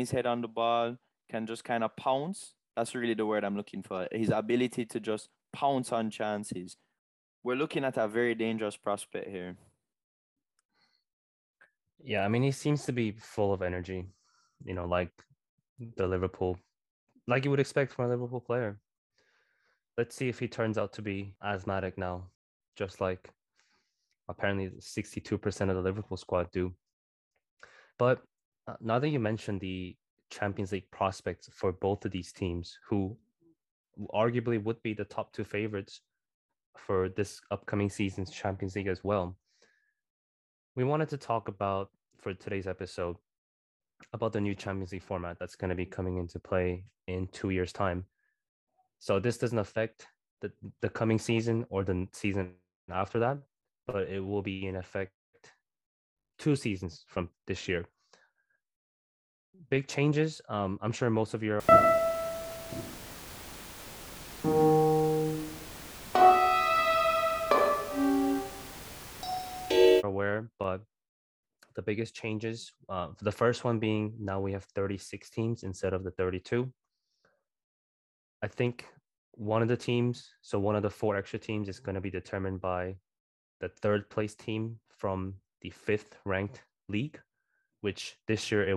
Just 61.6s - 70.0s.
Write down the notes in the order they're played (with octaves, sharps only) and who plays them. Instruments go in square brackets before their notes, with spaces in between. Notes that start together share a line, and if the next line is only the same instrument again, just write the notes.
[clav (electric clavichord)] E5
[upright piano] D#3
[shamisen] F#4 [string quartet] E5 D#6
[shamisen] D5
[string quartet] C#4 G4
[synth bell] F#5
D#4 F#4 A#4 C#5 D#5 A5